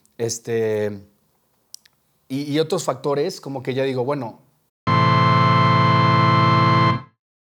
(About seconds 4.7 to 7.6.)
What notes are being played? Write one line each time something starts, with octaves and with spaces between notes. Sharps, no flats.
A2 C3 E3 C6